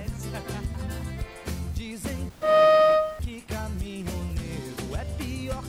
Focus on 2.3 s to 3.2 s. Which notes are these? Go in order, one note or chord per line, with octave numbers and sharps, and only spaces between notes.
D#5